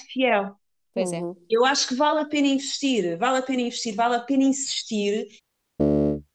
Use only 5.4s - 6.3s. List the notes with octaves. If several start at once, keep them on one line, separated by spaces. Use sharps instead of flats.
D2